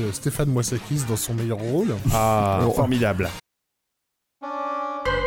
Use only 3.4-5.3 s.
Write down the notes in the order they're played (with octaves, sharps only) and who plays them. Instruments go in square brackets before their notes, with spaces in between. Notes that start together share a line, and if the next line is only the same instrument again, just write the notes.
[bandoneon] C#4 D4
[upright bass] F#1 [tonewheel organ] B4 B5 C6 [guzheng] C5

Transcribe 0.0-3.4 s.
euh, Stéphane Moissakis dans son meilleur rôle. Ah, Alors, formidable.